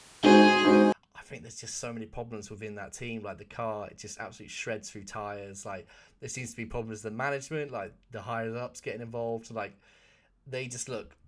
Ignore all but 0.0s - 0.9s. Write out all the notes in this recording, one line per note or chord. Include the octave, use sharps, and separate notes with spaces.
G#3 D#4 F#4 G#4 C5
G#3 D#4 F#4 C5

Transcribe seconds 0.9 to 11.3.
I think there's just so many problems within that team. Like the car, it just absolutely shreds through tires. Like there seems to be problems with the management, like the higher ups getting involved. Like they just look.